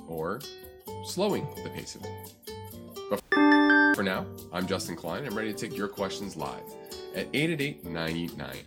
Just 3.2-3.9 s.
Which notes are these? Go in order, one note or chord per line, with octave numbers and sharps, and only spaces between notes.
D4 G4 A6
A6
G6